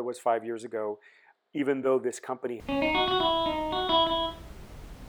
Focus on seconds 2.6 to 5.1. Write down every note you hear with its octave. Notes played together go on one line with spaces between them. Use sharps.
C#4
D#4
F#4
F#4
E4
D#4
F#4
E4
E4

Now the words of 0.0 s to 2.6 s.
was five years ago, even though this company